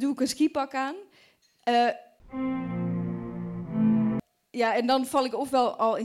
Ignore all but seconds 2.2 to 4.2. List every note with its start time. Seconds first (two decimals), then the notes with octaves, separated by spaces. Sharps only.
2.34 A#2 F3 C4
3.70 C3 E3 A3